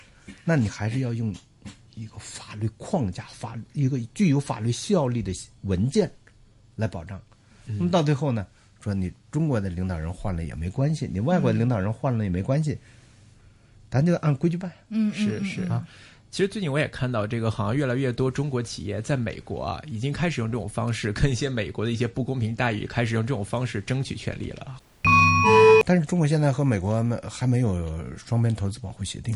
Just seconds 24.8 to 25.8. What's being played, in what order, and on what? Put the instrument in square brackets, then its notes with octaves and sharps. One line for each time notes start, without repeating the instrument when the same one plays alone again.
[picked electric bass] G2 E3 B3 [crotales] C#6 D#7
[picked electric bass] A2 G3 G#3 [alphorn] A4 [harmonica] A5 B5